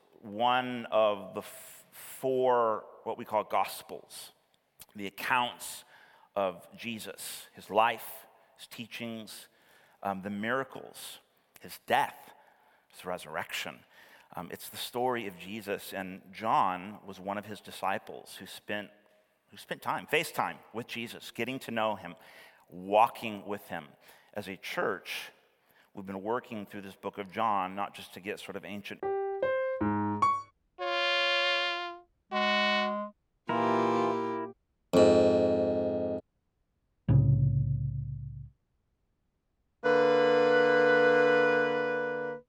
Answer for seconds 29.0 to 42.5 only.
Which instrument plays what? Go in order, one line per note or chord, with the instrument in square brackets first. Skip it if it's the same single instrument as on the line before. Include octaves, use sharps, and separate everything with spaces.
[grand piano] G4
C5
G#2
C#6
[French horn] F4 [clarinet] C#5
[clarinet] G#3 [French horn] F#4
[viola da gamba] A#2 G4 [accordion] E3 F4 [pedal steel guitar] E4 A#4
[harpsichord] F2 G#2
[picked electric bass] C2 A2 C#3
[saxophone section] D3 A#3 B4